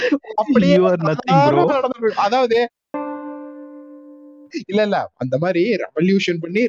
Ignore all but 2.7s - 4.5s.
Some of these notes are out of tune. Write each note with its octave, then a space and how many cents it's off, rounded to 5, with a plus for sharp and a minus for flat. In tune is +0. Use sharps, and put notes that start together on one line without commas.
D4 +0 C5 +0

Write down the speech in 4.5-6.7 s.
இல்ல இல்ல அந்த மாதிரி ரெவல்யூஷன் பண்ணி